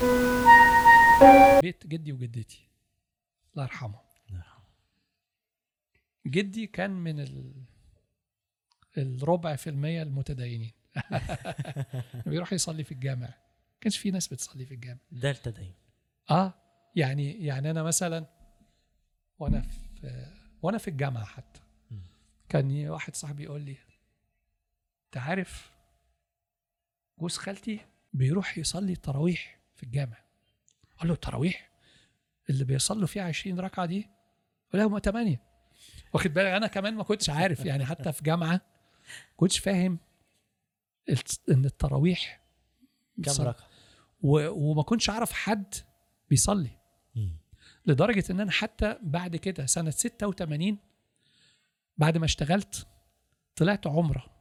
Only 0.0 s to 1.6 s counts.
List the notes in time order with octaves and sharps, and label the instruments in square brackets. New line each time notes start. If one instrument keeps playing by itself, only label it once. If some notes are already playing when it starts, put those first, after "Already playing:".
Already playing: [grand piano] B3 B4
[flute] A#5
A#5
[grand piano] C#4 C#5 [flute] G5